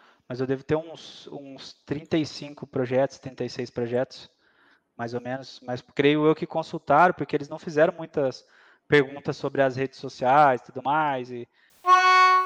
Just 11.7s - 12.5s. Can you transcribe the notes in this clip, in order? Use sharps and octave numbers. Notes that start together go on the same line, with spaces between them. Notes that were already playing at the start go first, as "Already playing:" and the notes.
F#4